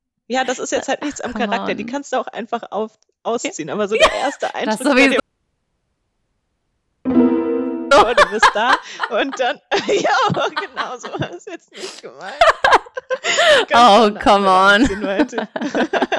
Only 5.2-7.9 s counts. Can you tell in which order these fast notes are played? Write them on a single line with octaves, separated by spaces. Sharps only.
C4 B3 E4 A#4